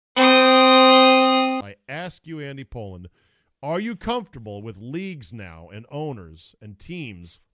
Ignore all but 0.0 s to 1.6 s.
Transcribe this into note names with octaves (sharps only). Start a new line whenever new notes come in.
C4 D#6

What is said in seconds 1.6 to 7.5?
I ask you, Andy Pollin, are you comfortable with leagues now and owners and teams